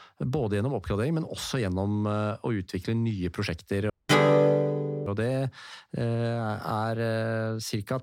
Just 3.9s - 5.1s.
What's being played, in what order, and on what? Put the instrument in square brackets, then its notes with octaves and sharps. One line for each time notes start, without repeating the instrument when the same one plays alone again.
[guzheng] D3 G3 B3 D4 G#4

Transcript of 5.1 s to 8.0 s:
og Det eh, er eh, ca.